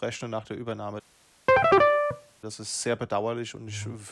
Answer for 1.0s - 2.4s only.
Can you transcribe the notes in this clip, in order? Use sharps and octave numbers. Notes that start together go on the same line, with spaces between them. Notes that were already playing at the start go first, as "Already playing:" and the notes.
C5
G5
E5
G4
D5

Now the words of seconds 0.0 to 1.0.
rechnen nach der Übernahme.